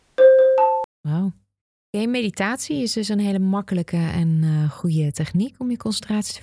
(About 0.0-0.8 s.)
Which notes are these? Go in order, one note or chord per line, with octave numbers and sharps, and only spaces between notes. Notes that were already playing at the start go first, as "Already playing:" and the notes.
C5
C5
A5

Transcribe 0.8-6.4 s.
wauw. Oké, meditatie is dus een hele makkelijke en eh, goede techniek om je concentratie te